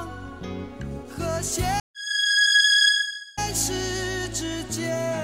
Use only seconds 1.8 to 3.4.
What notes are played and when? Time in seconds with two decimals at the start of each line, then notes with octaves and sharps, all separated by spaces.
1.94 G#6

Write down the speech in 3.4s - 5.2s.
实之间